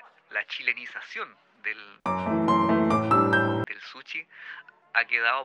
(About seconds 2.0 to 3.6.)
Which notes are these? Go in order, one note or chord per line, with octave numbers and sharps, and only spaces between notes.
F#2 D6
E3 A3
F#2 C6
E3 A3
A2 D6
G3 D4 E6
A2 G6